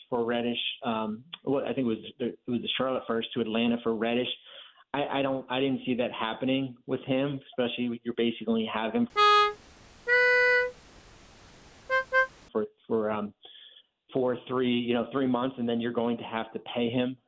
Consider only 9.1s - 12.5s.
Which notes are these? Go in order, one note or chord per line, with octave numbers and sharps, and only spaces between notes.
G#4
B4
C5
C5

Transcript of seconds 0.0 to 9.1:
for Reddish. Um, what I think it was the, it was the Charlotte first to Atlanta for Reddish I, I don't I didn't see that happening with him, especially you're basically have him